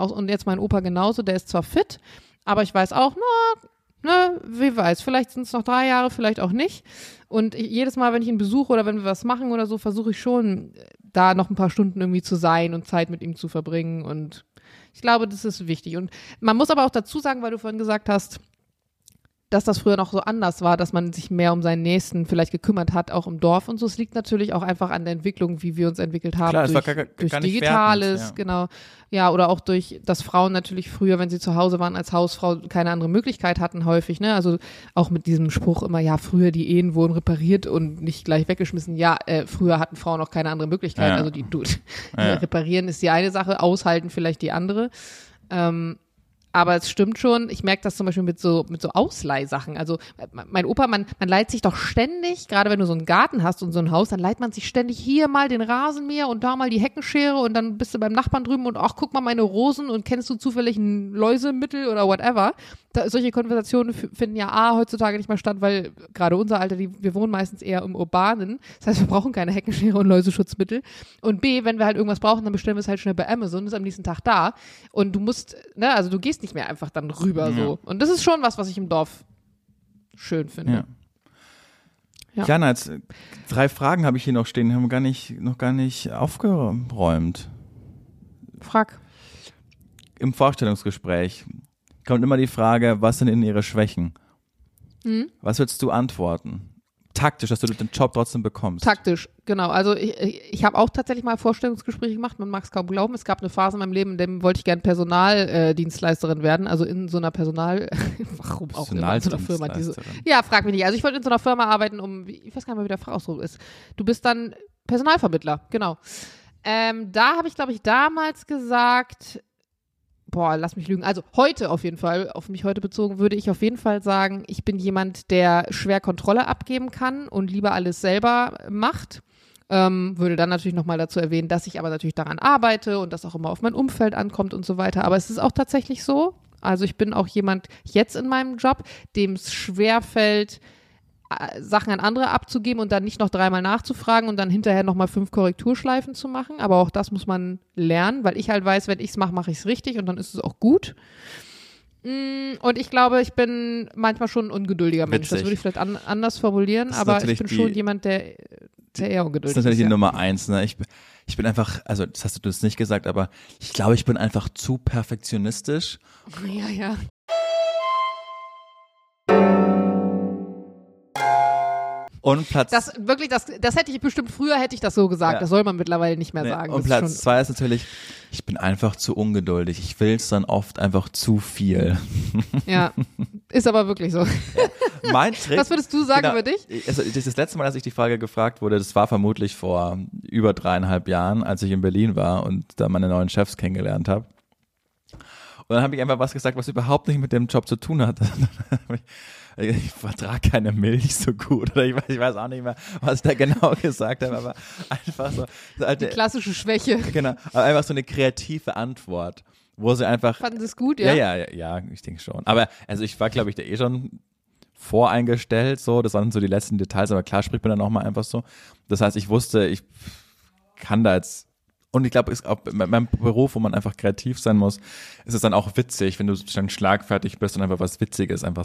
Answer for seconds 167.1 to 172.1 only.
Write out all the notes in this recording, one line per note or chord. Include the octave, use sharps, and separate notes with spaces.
E5
C6
G2 F#3 C4 A4
C3 F5 G#5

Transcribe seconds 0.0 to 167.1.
Auch, und jetzt mein Opa genauso, der ist zwar fit, aber ich weiß auch, na, ne, wie weiß, vielleicht sind es noch drei Jahre, vielleicht auch nicht. Und ich, jedes Mal, wenn ich ihn besuche oder wenn wir was machen oder so, versuche ich schon, da noch ein paar Stunden irgendwie zu sein und Zeit mit ihm zu verbringen. Und ich glaube, das ist wichtig. Und man muss aber auch dazu sagen, weil du vorhin gesagt hast, dass das früher noch so anders war, dass man sich mehr um seinen Nächsten vielleicht gekümmert hat, auch im Dorf und so. Es liegt natürlich auch einfach an der Entwicklung, wie wir uns entwickelt haben. Klar, es war durch, gar- gar- durch Digitales, wertend, ja. genau. Ja, oder auch durch, dass Frauen natürlich früher, wenn sie zu Hause waren als Hausfrau, keine andere Möglichkeit hatten häufig, ne? Also auch mit diesem Spruch immer, ja, früher die Ehen wurden repariert und nicht gleich weggeschmissen. Ja, äh, früher hatten Frauen auch keine andere Möglichkeit. Ja. Also die, du, Ja. reparieren ist die eine Sache, aushalten vielleicht die andere. Ähm, aber es stimmt schon, ich merke das zum Beispiel mit so, mit so Ausleihsachen. Also äh, mein Opa, man, man leiht sich doch ständig, gerade wenn du so einen Garten hast und so ein Haus, dann leiht man sich ständig hier mal den Rasenmäher und da mal die Heckenschere und dann bist du beim Nachbarn drüben und ach, guck mal meine Rosen und kennst du zufällig ein Läusemittel oder whatever. Da, solche Konversationen finden ja A heutzutage nicht mehr statt, weil gerade unser Alter, die, wir wohnen meistens eher im Urbanen. Das heißt, wir brauchen keine Heckenschere und Läuseschutzmittel. Und B, wenn wir halt irgendwas brauchen, dann bestellen wir es halt schnell bei Amazon, ist am nächsten Tag da. Und du musst, ne, also du gehst nicht mehr einfach dann rüber Ja. so. Und das ist schon was, was ich im Dorf schön finde. Ja. Ja. Jana, jetzt äh, drei Fragen habe ich hier noch stehen, die haben wir gar nicht, noch gar nicht aufgeräumt. Frag. Im Vorstellungsgespräch kommt immer die Frage, was sind in ihre Schwächen? Hm? Was würdest du antworten? Taktisch, dass du den Job trotzdem bekommst. Taktisch, genau. Also ich, ich, habe auch tatsächlich mal Vorstellungsgespräche gemacht, man mag es kaum glauben. Es gab eine Phase in meinem Leben, in dem wollte ich gerne Personaldienstleisterin werden, also in so einer Personal, warum auch immer, in so einer Firma. Diese, ja, frag mich nicht. Also ich wollte in so einer Firma arbeiten, um, ich weiß gar nicht mehr, wie der Fachausdruck ist. Du bist dann Personalvermittler, genau. Ähm, da habe ich, glaube ich, damals gesagt, boah, lass mich lügen. Also heute auf jeden Fall, auf mich heute bezogen, würde ich auf jeden Fall sagen, ich bin jemand, der schwer Kontrolle abgeben kann und lieber alles selber macht. Ähm, würde dann natürlich nochmal dazu erwähnen, dass ich aber natürlich daran arbeite und das auch immer auf mein Umfeld ankommt und so weiter. Aber es ist auch tatsächlich so. Also ich bin auch jemand jetzt in meinem Job, dem es schwerfällt, äh, Sachen an andere abzugeben und dann nicht noch dreimal nachzufragen und dann hinterher nochmal fünf Korrekturschleifen zu machen. Aber auch das muss man lernen, weil ich halt weiß, wenn ich es mache, mache ich es richtig und dann ist es auch gut. Mm, und ich glaube, ich bin manchmal schon ein ungeduldiger Mensch. Witzig. Das würde ich vielleicht an, anders formulieren, aber ich bin schon jemand, der, der eher ungeduldig ist. Das ist natürlich ja. die Nummer eins. Ne? Ich, ich bin einfach, also das hast du das nicht gesagt, aber ich glaube, ich bin einfach zu perfektionistisch. Ja, ja.